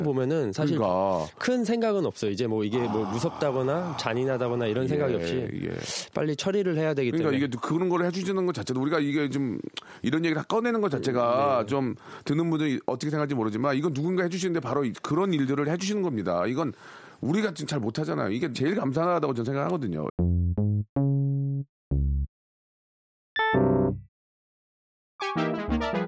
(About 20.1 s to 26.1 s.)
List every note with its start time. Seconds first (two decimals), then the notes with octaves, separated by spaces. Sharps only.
20.19 F2
20.58 G#2
20.96 C#3
21.91 C#2
23.36 A4 A6
23.53 C2 G2 C3 F#3
25.20 G4 G#5 C#6 D6
25.36 E3 A#3 D#4 G4 E5
25.53 G#3 E4
25.68 C#2 D#3 A#3
25.80 A#4 D5 E5 A5
25.93 F3 G3 G#4 B4